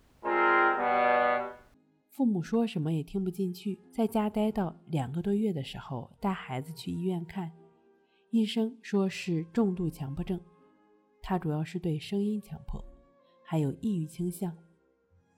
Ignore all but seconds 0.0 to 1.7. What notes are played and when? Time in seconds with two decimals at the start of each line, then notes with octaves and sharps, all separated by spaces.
0.24 G3 G#3 C4 F4 G#4 A#4
0.76 B2 G3 B3